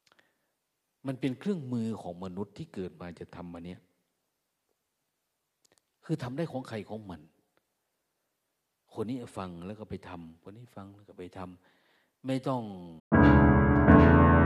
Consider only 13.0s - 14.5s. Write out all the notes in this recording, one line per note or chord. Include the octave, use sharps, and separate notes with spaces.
E1 D2 C#3 E3 G#3
E1 E2 C#3 E3 A3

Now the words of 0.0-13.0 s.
มันเป็นเครื่องมือของมนุษย์ที่เกิดมาจะทำมาเนี้ยคือทำได้ของใครของมันคนนี้ฟังแล้วก็ไปทำคนนี้ฟังแล้วก็ไปทำไม่ต้อง